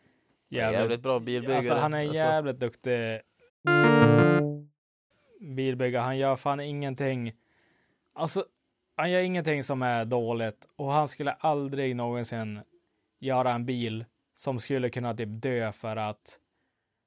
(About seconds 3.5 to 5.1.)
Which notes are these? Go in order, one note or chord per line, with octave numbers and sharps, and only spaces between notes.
D3 F4
A#3
A#2
F3